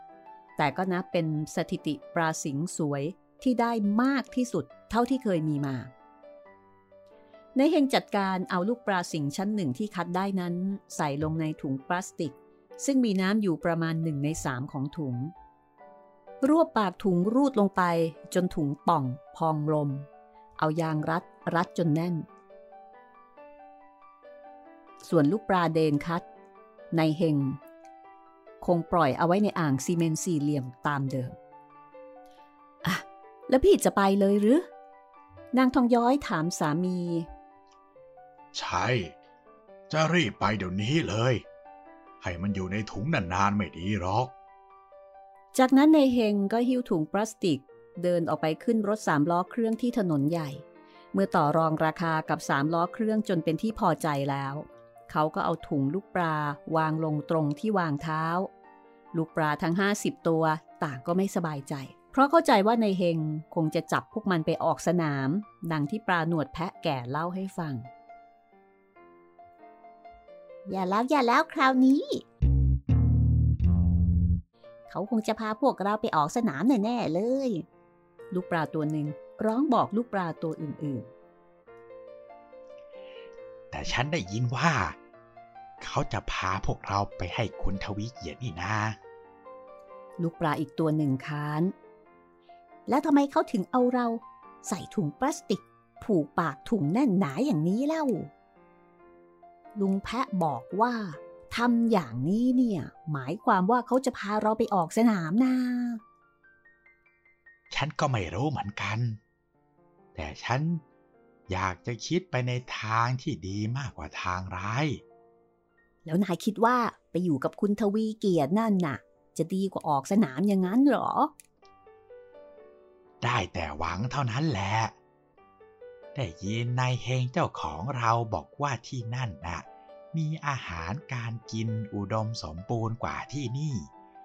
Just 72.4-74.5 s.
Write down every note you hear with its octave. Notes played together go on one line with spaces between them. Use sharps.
C2 C4 C#4
D#2 A#2 D#3 C4
D1 F2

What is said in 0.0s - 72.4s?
แต่ก็นับเป็นสถิติปลาสิงสวยที่ได้มากที่สุดเท่าที่เคยมีมาในเฮงจัดการเอาลูกปลาสิงชั้นหนึ่งที่คัดได้นั้นใส่ลงในถุงพลาสติกซึ่งมีน้ำอยู่ประมาณหนึ่งในสามของถุงรวบปากถุงรูดลงไปจนถุงป่องพองลมเอายางรัดรัดจนแน่นส่วนลูกปลาเดนคัดในเฮงคงปล่อยเอาไว้ในอ่างซีเมนต์สี่เหลี่ยมตามเดิมอะแล้วพี่จะไปเลยหรือนางทองย้อยถามสามีใช่จะรีบไปเดี๋ยวนี้เลยให้มันอยู่ในถุงนานๆไม่ดีหรอกจากนั้นในเฮงก็หิ้วถุงพลาสติกเดินออกไปขึ้นรถสามล้อเครื่องที่ถนนใหญ่เมื่อต่อรองราคากับสามล้อเครื่องจนเป็นที่พอใจแล้วเขาก็เอาถุงลูกปลาวางลงตรงที่วางเท้า ลูกปลาทั้ง 50 ตัว ต่างก็ไม่สบายใจเพราะเข้าใจว่าในเฮงคงจะจับพวกมันไปออกสนามดังที่ปลาหนวดแพะแก่เล่าให้ฟังอย่าแล้วอย่าแล้วคราวนี้